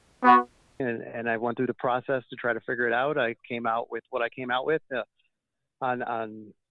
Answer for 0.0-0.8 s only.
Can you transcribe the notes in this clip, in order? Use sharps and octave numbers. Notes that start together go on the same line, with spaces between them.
B3 F#4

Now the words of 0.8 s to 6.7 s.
And, and I went through the process to try to figure it out. I came out with what I came out with uh, on, on,